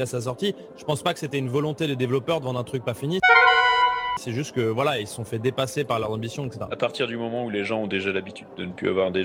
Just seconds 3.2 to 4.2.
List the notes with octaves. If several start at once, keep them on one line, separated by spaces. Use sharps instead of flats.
F#5
A#4
C6
B4
B5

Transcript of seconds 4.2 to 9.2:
C'est juste que voilà, ils se sont fait dépasser par leur ambition, etc. À partir du moment où les gens ont déjà l'habitude de ne plus avoir des